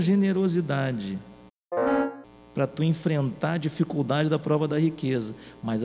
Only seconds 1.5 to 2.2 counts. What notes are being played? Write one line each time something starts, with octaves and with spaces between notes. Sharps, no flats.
A#2 F3 C4 C#4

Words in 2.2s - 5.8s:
para tu enfrentar a dificuldade da prova da riqueza. Mas